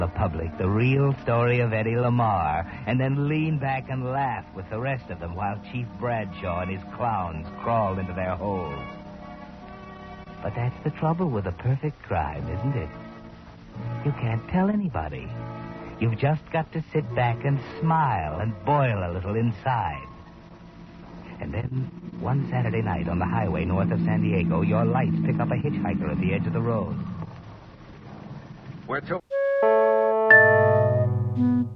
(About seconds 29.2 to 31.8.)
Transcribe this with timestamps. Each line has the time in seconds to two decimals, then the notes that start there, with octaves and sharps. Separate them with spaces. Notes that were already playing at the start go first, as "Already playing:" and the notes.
29.31 C#5
29.63 A3
30.30 G#2 B2 D#5 A6
31.36 B3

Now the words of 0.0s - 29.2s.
the public the real story of Eddie Lamar and then lean back and laugh with the rest of them while Chief Bradshaw and his clowns crawled into their holes. But that's the trouble with a perfect crime, isn't it? You can't tell anybody. You've just got to sit back and smile and boil a little inside. And then, one Saturday night on the highway north of San Diego, your lights pick up a hitchhiker at the edge of the road. Where to,